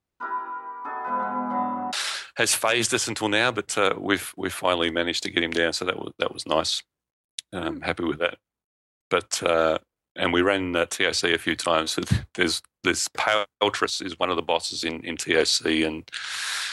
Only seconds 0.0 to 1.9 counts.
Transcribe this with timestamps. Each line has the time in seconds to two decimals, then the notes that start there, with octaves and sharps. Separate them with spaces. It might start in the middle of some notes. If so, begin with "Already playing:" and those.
0.20 E4 G4 A#4 B4
0.84 F#4 G#4 A4 D#5
1.04 G#2 B2 F3 B4
1.19 G#3 B3
1.50 G2 F#3 E4 A5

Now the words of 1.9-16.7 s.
has phased us until now, but uh, we've we've finally managed to get him down, so that was that was nice. Um, happy with that. But uh, and we ran uh, TOC a few times. So there's this Paletress is one of the bosses in in TOC, and